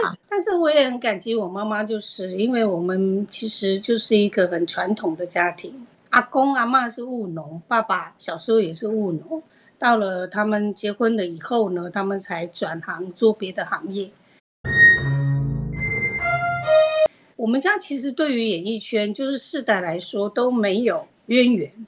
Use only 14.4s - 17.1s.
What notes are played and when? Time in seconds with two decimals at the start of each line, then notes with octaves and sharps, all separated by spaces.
14.68 A#6
15.00 C#3
15.32 A1
15.77 C7
16.23 F5
16.64 D#5